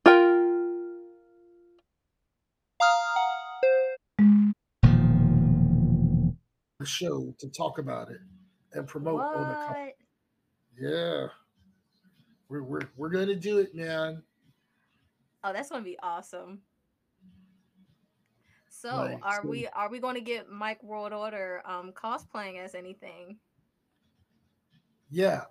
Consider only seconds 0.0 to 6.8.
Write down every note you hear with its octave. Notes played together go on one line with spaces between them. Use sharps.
F4 A#4 G5
F5 A#5 D#6 F6
F#5
C5
G#3
E1 A#2 D#3 F3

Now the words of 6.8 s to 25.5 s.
the show to talk about it and promote Otakon. Yeah. We're, we're, we're going to do it, man. Oh, that's gonna be awesome. So, Like, are so- we are we going to get Mike World Order um cosplaying as anything? Yeah,